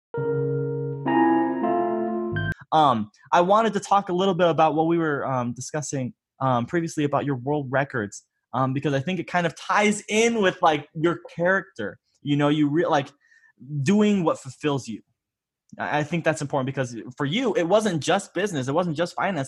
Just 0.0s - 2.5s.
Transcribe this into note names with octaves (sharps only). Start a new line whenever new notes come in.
C#3 A#4
C4 E4 F4 G#5 A#5
A3 F4 E5
G#1 G6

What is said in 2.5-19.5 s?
Um, I wanted to talk a little bit about what we were um, discussing um, previously about your world records, um, because I think it kind of ties in with like your character. You know, you re- like doing what fulfills you I think that's important because for you, it wasn't just business, it wasn't just finance